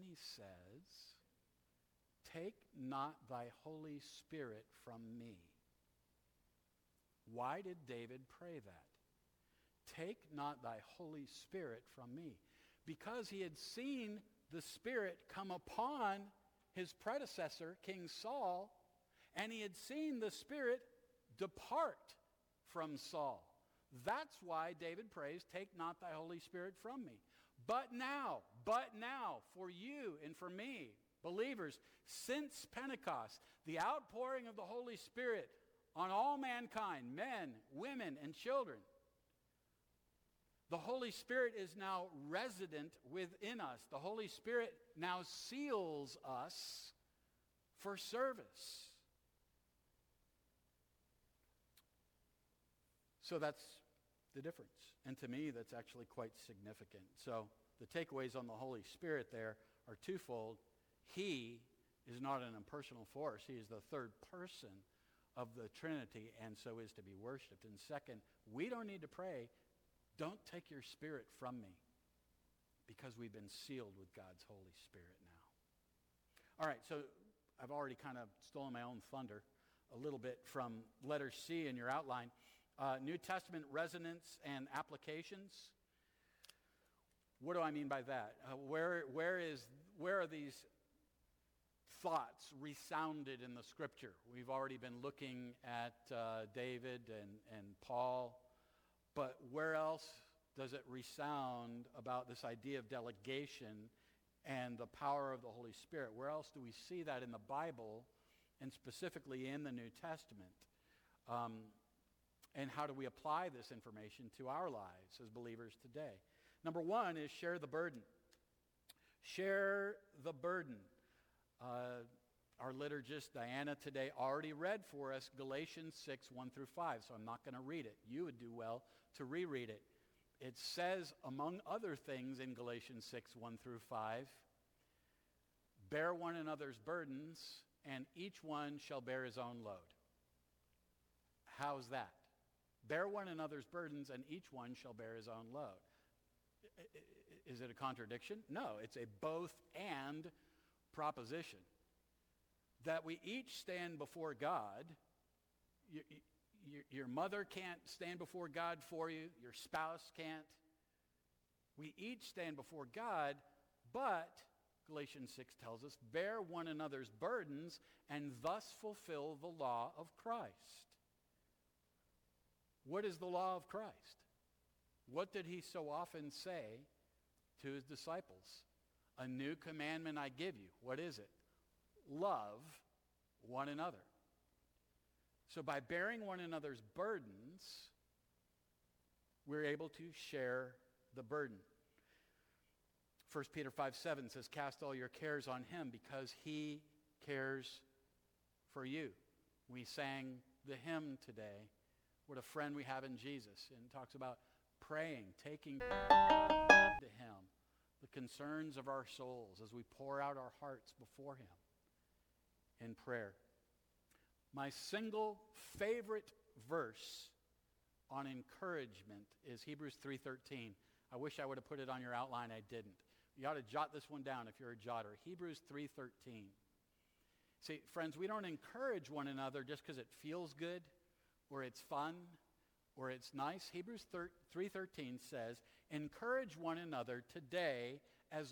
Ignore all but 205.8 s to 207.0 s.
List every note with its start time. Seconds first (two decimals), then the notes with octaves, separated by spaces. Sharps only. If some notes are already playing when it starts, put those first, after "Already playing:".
Already playing: B3
205.91 G3
206.10 G3 A5
206.30 D#4
206.50 D#4
206.69 G3 G#5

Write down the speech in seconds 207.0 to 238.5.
to Him the concerns of our souls as we pour out our hearts before Him in prayer. My single favorite verse on encouragement is Hebrews 3:13. I wish I would have put it on your outline. I didn't. You ought to jot this one down if you're a jotter. Hebrews 3:13. See, friends, we don't encourage one another just because it feels good or it's fun or it's nice. Hebrews 3:13 says, "Encourage one another today as